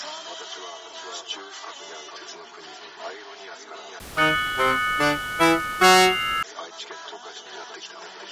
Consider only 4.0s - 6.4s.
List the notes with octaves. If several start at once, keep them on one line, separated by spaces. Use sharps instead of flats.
D#3 D#4 D#6 F#6 A6 C#7 F#7
C3 C4
D3 D4
E3 E4
F#3 F#4 E6 G#6 C7 F7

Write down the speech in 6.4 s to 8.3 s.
愛知県東海市にやってきた